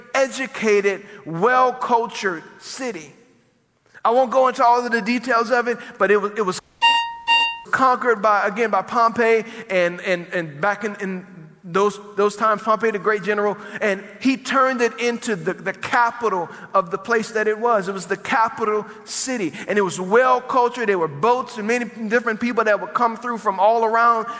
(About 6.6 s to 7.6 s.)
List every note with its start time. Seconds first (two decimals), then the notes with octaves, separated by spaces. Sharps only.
6.82 A#5
7.28 A#5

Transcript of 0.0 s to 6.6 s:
educated, well cultured city. I won't go into all of the details of it, but it was, it was